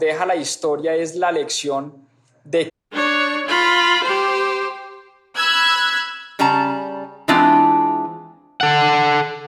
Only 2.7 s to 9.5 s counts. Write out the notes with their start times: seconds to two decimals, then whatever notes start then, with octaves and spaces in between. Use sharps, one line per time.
2.92 D4 C#5
3.46 F4 B5
4.04 G4 C5
5.35 B5 E6 F#6 G#6
6.39 C#3 G3 C#4 A5 A#5
7.28 E3 G#3 C4 D4 E4 F4
8.61 A4 F#5